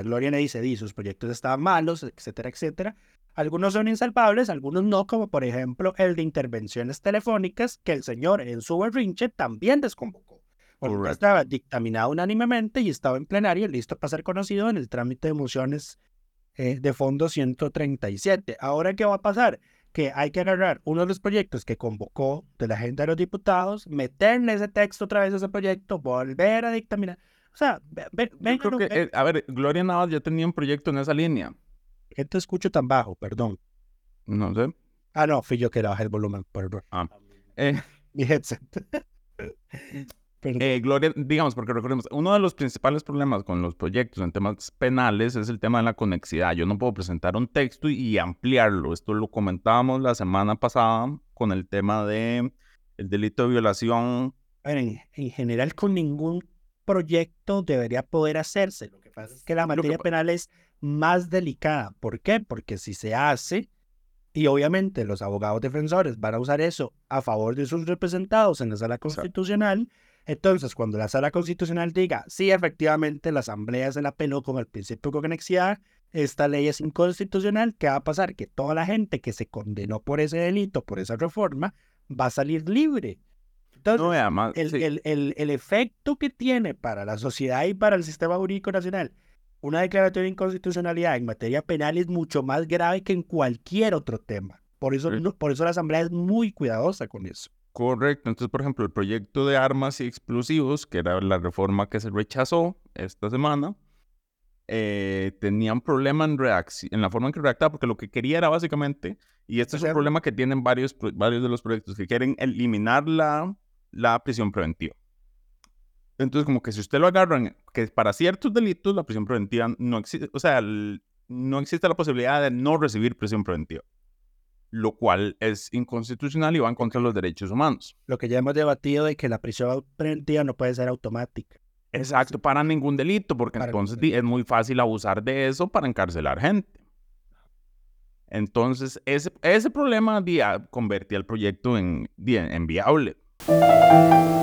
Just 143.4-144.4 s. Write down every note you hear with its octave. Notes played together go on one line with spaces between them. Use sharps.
E3 D5
F5
E5
F5
E3 G5
G5